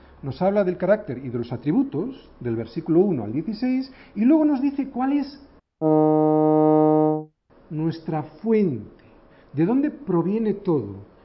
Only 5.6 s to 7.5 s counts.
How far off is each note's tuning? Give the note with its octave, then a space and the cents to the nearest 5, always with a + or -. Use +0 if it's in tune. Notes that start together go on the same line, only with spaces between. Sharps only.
D#3 -15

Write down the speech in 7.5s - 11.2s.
nuestra fuente, de dónde proviene todo.